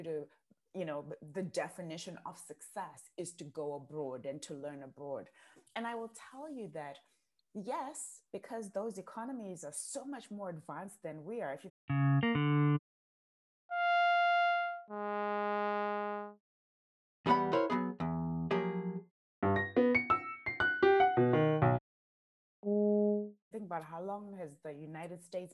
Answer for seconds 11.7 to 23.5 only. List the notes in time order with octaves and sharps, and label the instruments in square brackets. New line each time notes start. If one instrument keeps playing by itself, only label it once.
[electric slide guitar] C#3
A#3
D3
[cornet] F5
G#3
[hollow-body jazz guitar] E2 G3 B3 C#5 F#5 B5
E4 F#4 A#4 C5 C#5
F#3 A#3 B3 G#4
E2
F3 F#3 A#3 G4 G#4
[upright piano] G2
A#6
B3
C#7
E6
C7
F#6
G4
F#5
B2
D#3
B1
[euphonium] G#3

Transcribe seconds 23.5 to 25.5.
think about how long has the united states